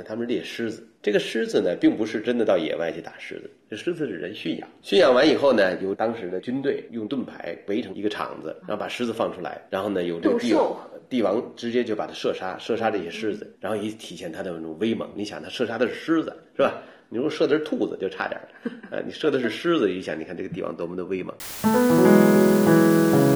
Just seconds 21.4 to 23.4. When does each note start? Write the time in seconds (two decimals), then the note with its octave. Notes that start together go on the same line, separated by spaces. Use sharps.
21.64 A3
21.74 B3
21.90 E3
21.98 F#3
22.05 G#3
22.36 F#3
22.67 E3
23.13 C#3